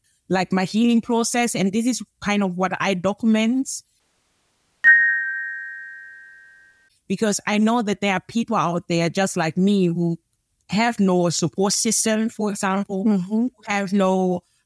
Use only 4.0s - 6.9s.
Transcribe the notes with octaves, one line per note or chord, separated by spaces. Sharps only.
G6 G#6 A#6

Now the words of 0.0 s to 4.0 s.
like my healing process. And this is kind of what I document